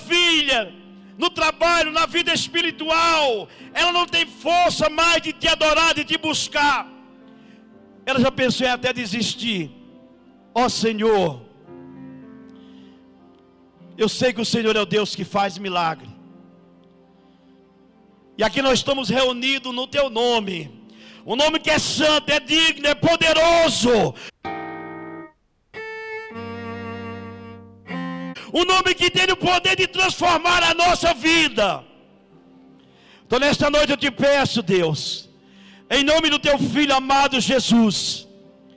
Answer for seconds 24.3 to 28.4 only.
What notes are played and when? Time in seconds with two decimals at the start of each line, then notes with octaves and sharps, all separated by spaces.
24.45 E3 D#4 E4 G4 A4 F5 G5
25.74 A4
26.34 G2 A#3
27.85 F3 C4